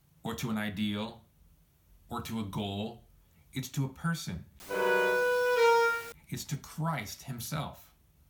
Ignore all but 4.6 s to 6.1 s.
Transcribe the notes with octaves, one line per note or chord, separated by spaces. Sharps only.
G2 D#3 F#3 B4
A#4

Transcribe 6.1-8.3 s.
it's to Christ Himself.